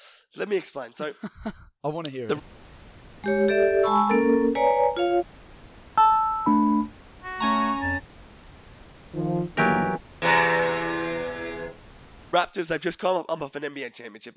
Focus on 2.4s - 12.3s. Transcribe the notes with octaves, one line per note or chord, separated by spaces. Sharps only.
G#3 G4 C#5
G4 A4 D5 E5
G#3 G#5 A5 B5 C#6 E6
A#3 C#4 A4 A#4
B4 C#5 D5 G#5 A#5
F4 C#5 F5
A5 E6
A3 D4 B5
F#4
A3 C#4 G#5 A#5 C#6
F2 A5
D#3 F3
G1 D#3 E3 F#3 A#3 G4 A#4
E2 C3